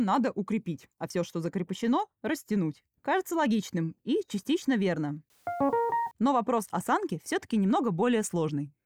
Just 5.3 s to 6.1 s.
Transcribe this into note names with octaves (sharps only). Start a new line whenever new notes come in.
F5
C#4
A#4
A#5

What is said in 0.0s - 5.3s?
надо укрепить, а все, что закрепощено, растянуть». Кажется логичным и частично верно.